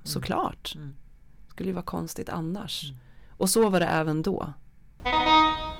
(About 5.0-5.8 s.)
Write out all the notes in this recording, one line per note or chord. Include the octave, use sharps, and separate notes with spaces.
B3
D#4
B3
D#4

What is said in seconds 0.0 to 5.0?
såklart. Mm. Skulle ju vara konstigt annars. Mm. Och så var det även då.